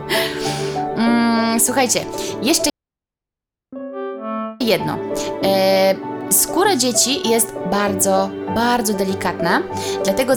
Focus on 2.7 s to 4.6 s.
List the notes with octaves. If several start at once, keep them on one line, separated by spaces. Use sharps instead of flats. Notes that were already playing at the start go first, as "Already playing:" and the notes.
C4 C#5
G4
A3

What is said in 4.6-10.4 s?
jedno. E, skóra dzieci jest bardzo, bardzo delikatna, dlatego